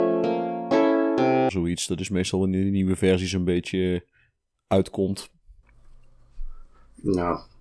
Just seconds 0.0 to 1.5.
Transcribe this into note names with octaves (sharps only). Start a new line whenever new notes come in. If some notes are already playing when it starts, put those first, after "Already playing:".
Already playing: F3 A3 C#4
A#3
C#4 E4 A4
C3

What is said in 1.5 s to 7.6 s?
zoiets. Dat is meestal wanneer die nieuwe versies een beetje uitkomt. Ja,